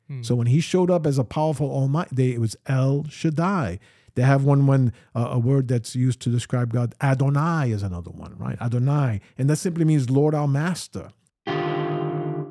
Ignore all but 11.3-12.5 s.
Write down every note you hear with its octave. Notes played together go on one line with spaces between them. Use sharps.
D3 D#3 F4 G4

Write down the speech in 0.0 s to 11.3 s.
So when he showed up as a powerful Almighty, they, it was El Shaddai. They have one when uh, a word that's used to describe God. Adonai is another one, right? Adonai, and that simply means Lord our Master.